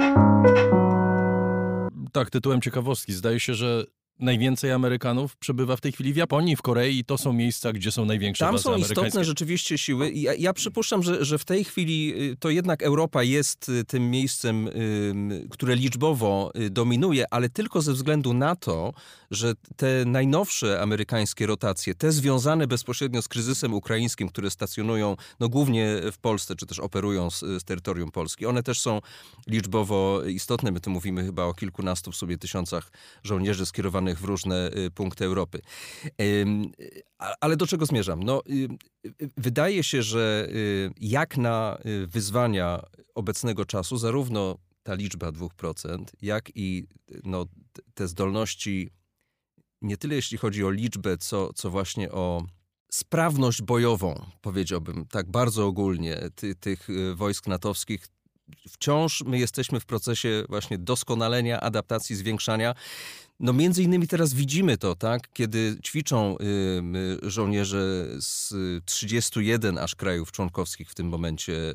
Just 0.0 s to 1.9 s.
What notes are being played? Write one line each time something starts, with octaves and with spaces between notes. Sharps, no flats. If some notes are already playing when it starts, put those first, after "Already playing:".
Already playing: C#4
G#2
B4
F#3